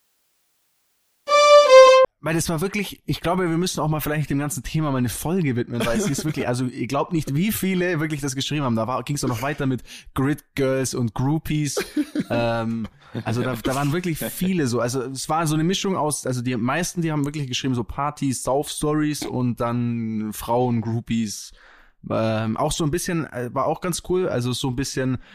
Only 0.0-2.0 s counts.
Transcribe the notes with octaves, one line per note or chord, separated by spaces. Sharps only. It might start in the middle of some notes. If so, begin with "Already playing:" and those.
D5
C5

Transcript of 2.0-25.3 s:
weil das war wirklich, ich glaube, wir müssen auch mal vielleicht dem ganzen Thema mal eine Folge widmen, weil es ist wirklich, also ihr glaubt nicht, wie viele wirklich das geschrieben haben. Da ging es auch noch weiter mit Grid Girls und Groupies. ähm, also da, da waren wirklich viele so. Also es war so eine Mischung aus, also die meisten, die haben wirklich geschrieben so Partys, Sauf Stories und dann Frauen, Groupies. Ähm, auch so ein bisschen, äh, war auch ganz cool, also so ein bisschen